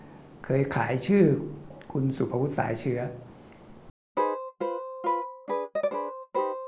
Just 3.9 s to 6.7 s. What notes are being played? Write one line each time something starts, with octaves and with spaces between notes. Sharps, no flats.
D#4 G#4 B4 C5
F4 B4 C5
F4 B4
D4 G#4 B4
D#5
D5
D4 G#4 B4 C5
D#4 G4 B4 C5